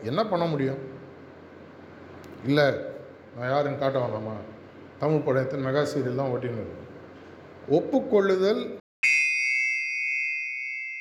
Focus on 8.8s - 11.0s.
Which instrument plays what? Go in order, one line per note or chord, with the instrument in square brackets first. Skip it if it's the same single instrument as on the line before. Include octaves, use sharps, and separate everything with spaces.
[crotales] C7 C#7 D#7 E7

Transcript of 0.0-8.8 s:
என்ன பண்ண முடியும்? இல்லை நான் யாருன்னு காட்ட வேணாமா தமிழ் படத்தின் மெகா சீரியல் தான் ஓட்டின்னு ஒப்புக்கொள்ளுதல்